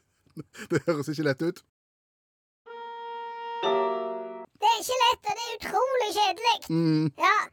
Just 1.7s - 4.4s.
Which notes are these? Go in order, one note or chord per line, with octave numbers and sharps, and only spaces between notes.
A#4
F#3 A#3 G4 C#5 E5 A5